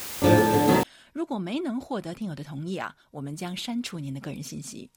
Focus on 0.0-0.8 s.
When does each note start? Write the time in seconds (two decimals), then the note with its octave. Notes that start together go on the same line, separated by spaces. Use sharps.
0.22 A2 F3 D4
0.38 A4
0.54 D3
0.68 D2 B2 D#3 F#3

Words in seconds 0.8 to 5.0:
如果没能获得听友的同意啊，我们将删除您的个人信息。